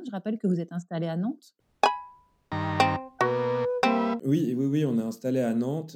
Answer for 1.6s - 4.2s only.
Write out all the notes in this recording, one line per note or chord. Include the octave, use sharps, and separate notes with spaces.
G#5 B5
G2 D#3 A#5
C4
B2 A#3 F#4 B4
G3 A#3 C4 B4 E5